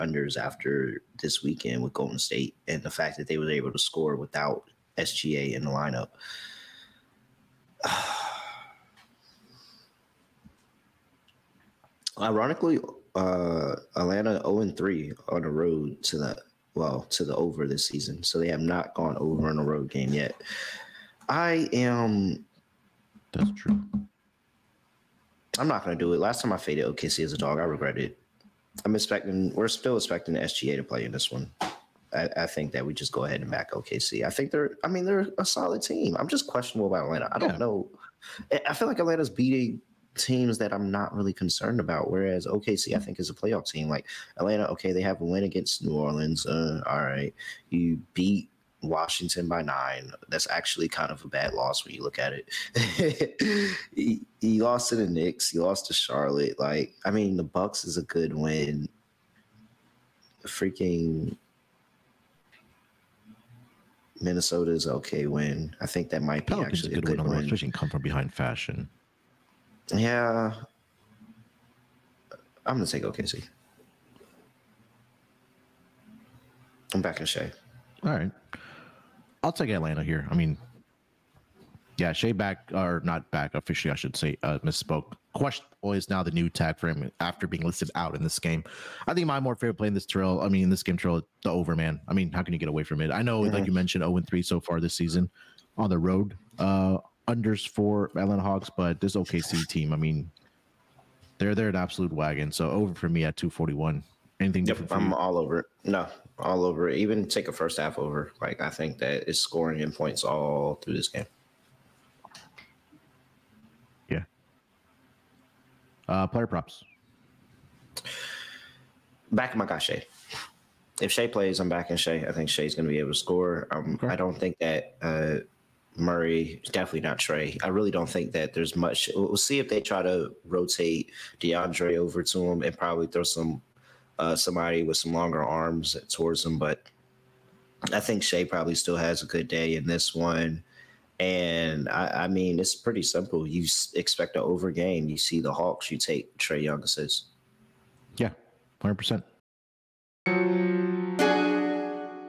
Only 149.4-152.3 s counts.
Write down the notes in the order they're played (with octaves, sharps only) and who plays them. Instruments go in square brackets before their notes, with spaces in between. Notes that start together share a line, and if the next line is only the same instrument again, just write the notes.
[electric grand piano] F3 F#3 C#7
[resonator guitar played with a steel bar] D4 F#4 G#4